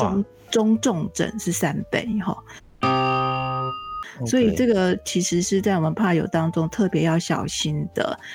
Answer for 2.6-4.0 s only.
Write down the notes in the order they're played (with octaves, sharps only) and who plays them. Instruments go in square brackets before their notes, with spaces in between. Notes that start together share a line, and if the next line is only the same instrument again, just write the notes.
[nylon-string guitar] C3 [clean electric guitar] G4 [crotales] D#6